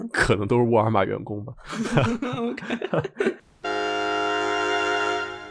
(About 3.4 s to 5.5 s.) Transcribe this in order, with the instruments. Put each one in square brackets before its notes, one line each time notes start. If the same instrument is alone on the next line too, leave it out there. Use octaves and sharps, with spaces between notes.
[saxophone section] G#2 F#4 F5